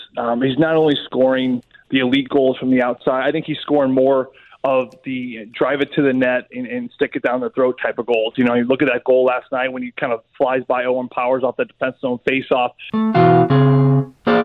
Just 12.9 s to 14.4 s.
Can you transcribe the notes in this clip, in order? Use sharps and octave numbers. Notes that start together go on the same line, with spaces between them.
A3
B2 E3 F4 F#4
C#3 C4 G#4
A#3 F4 G#4 C5 D5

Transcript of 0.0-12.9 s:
Um, he's not only scoring the elite goals from the outside, I think he's scoring more of the drive it to the net and, and stick it down the throat type of goals. You know, you look at that goal last night when he kind of flies by Owen Powers off the defense zone face off